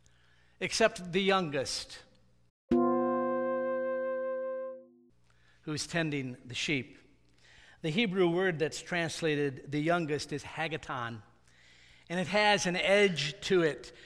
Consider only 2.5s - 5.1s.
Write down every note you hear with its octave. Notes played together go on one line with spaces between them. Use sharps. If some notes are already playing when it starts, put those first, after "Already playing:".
B3 F4 C5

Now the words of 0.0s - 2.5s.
except the youngest,